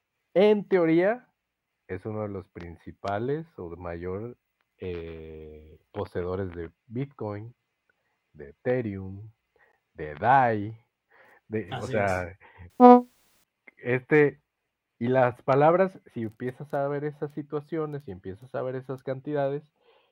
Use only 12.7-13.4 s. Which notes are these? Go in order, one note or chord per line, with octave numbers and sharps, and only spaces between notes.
B3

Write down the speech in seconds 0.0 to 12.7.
en teoría, es uno de los principales o mayor eh, poseedores de Bitcoin, de Ethereum, de DAI, de, o sea,